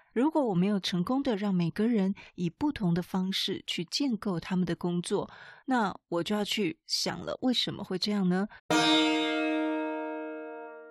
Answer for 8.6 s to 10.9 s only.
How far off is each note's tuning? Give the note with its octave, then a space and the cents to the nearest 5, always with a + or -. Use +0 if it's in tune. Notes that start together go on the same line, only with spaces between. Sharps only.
A#3 +0 D#4 +0